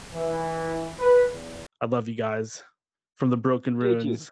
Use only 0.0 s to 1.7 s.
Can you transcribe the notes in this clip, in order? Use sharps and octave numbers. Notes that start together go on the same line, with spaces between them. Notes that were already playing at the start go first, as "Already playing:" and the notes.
E3
B4
E2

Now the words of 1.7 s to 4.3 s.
I love you guys from the Broken Ruins.